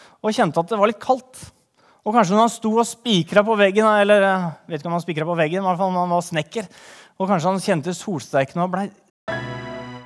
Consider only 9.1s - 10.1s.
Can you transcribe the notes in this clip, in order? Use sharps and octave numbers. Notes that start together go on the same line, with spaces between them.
C#2 B2 E5 B5 G#6 A6